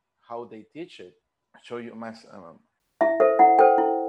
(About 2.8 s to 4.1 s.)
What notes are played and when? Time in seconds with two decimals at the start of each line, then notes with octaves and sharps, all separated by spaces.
3.01 E4 E5
3.20 A4 C5 E5
3.39 E4 F#5
3.59 A4 C5 G5
3.78 E4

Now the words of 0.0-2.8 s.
how they teach it. Chojun, um,